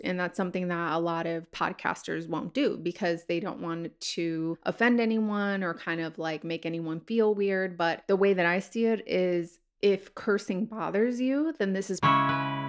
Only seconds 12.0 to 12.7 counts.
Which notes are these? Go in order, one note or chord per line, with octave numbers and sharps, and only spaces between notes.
C#3 G#3 C#4 E4 C#5
B4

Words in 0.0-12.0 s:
And that's something that a lot of podcasters won't do because they don't want to offend anyone or kind of like make anyone feel weird. But the way that I see it is if cursing bothers you, then this is